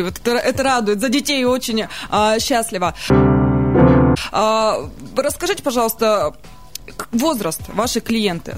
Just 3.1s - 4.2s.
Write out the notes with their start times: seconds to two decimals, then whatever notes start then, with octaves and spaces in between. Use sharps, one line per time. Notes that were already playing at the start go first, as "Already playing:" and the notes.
Already playing: D2 C3 G3
3.74 D2 C3 F3 B3 F4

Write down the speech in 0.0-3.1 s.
Вот это, это радует. За детей очень а, счастливо.